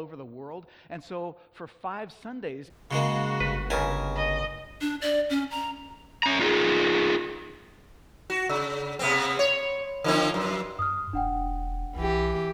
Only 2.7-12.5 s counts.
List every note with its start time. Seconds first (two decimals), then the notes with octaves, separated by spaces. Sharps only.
2.91 C#3 G#3 A#3 F#4
3.40 G1 B4
3.70 C#2 C#3 A#4 G#5 A5
4.15 D#5
4.81 D4
5.01 D5
5.30 C#4
5.51 A#5
6.23 C#4 A#5
6.39 D#4 F4 G#4
8.30 F#4
8.49 C#3
8.99 C3 B3 C4
9.39 C#5
10.04 D3 F3 C4
10.34 F#2
10.79 G2 D#6 F6
11.13 E1 D4 F#5 G5
11.96 B1 E3 G4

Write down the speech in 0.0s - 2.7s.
over the world. And so, for five Sundays